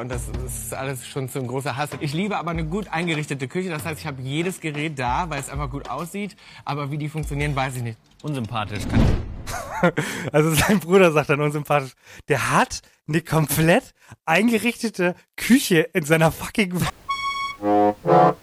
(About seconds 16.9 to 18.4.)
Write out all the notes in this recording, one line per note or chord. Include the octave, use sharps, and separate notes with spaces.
C#6
G#2
D3 E3 F3